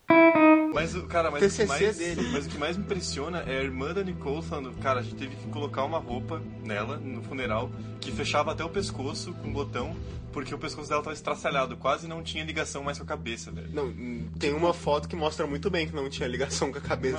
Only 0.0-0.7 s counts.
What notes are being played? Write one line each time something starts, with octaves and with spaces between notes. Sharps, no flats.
E4
D#4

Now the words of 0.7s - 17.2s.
Mas, o- cara, mas, TCC o que mais, dele. mas o que mais me impressiona é a irmã da Nicole falando, cara, a gente teve que colocar uma roupa nela, no funeral, que fechava até o pescoço com um botão, porque o pescoço dela tava estraçalhado, quase não tinha ligação mais com a cabeça, velho. Não, tem uma foto que mostra muito bem que não tinha ligação com a cabeça.